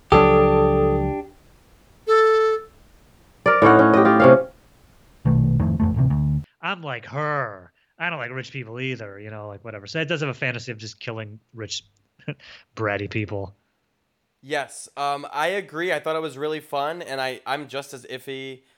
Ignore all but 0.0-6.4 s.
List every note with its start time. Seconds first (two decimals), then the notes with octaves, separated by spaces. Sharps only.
0.12 C#2 F3 F#3 D4 G4 A4 D#6
2.07 A4
3.46 A#4 D5
3.62 A2 C#4 D#4 F#5
3.79 C#4
3.93 G4 D#5
4.05 F4 G4
4.20 C3 C#4 F5
5.25 A#1 B2 D#3 A3
5.60 G#1 F2 A2 D#3
5.80 A1 F2 A3
5.94 D1 A1 C3
6.10 D2